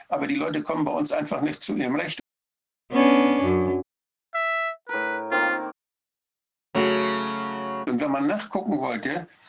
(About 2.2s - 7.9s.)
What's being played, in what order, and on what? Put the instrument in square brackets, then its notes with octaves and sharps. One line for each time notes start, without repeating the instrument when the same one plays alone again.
[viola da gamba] B3 C#4 D4
F#2
[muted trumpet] E5
[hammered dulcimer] A2 A#4 [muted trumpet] B4
[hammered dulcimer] D#3 A#3 C4 [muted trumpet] F4
[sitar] C#3 F#3 [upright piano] A3 F#4